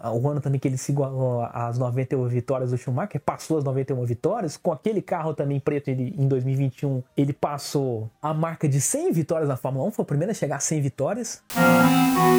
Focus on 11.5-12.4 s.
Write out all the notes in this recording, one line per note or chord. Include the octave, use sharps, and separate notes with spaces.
A#2 E3 F3 A#3 B3 C#4
E3 B3 C4
E3 B3 F#4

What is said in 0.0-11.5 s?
a, o ano também que ele se igualou às 91 vitórias do Schumacher, passou as 91 vitórias, com aquele carro também preto ele, em 2021, ele passou a marca de 100 vitórias na Fórmula 1, foi o primeiro a chegar a 100 vitórias.